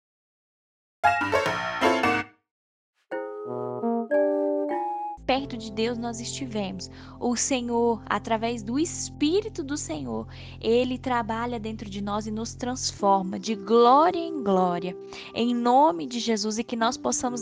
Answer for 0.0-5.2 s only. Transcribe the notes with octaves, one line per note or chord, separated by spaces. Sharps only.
F5 G#5 F6 A#6 E7
G2
A4 C5 C#5
A#1
C4 E4 F4 A4 C#5
C2 G#2 A#3 F#5 E7
E4 G#4 C5 G5
B2
A#3
D4 G4 D5 G#5
E4 F4 G5 G#5